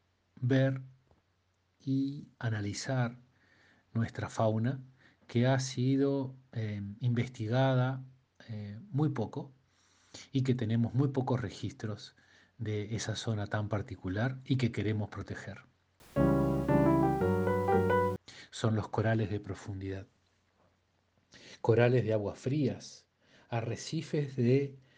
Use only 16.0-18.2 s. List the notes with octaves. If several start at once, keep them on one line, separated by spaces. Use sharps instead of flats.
C#2 C#3 E3 G3 C#4
C#2 C#3 E3 G3 D4
E4
G4
G2 F#3 A#4
B4
G4
G2 F#3 A#4
B4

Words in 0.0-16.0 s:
ver y analizar nuestra fauna que ha sido eh, investigada eh, muy poco y que tenemos muy pocos registros de esa zona tan particular y que queremos proteger.